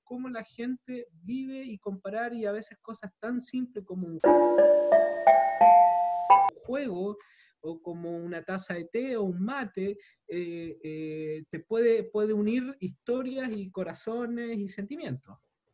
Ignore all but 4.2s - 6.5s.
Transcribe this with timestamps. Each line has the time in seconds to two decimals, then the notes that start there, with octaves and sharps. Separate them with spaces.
4.24 D4 F4 B4 D5
4.58 D5
4.92 E5
5.27 E5 G5
5.61 F5 A5
6.30 G5 B5